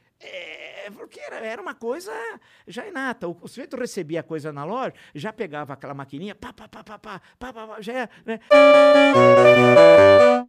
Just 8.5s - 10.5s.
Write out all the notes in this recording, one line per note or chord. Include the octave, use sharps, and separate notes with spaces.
C#4 D5
C#4
C#4
B2 C#5
B2
D5
B2
E3 D5
G2
B3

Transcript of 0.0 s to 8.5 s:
É, porque era, era uma coisa já inata. O, o sujeito recebia a coisa na loja, já pegava aquela maquininha, pá, pá, pá, pá, pá, pá, pá, já era, né?